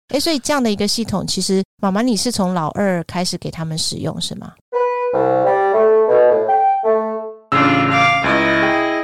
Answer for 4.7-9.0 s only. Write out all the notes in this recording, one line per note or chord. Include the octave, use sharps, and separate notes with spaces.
B4
C2
G3
A3
B2
A2
G5
A3
A1 C#3 D4 F4 E6
F5 D6
C#2 E4 D#5
G#4 G5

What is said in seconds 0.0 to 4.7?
诶，所以这样的一个系统，其实妈妈你是从老二开始给他们使用是吗？